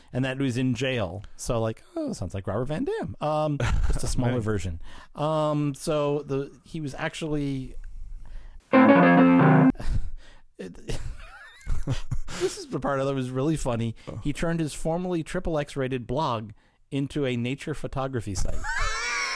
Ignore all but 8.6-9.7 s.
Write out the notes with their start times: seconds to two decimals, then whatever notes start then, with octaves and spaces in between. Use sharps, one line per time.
8.73 A2 C4 C5
8.88 C#4 C#5
8.95 F3
9.03 C4 C5
9.17 F2 C4 C5
9.39 C3 D#3 F#3